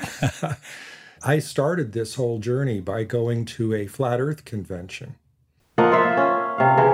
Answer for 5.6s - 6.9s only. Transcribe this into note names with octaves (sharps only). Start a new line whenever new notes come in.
F3 A#3 D#5 F#5
F4 C5 E5
C#4
C3 F5
C#3 E3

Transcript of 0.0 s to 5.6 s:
I started this whole journey by going to a flat earth convention.